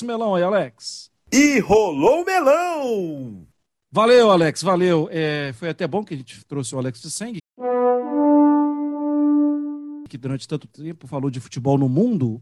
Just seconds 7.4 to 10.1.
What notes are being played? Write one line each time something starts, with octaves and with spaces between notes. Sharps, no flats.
B3
D4
D4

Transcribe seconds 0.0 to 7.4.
melão aí, Alex. E rolou o melão! Valeu, Alex, valeu. É, foi até bom que a gente trouxe o Alex Seng,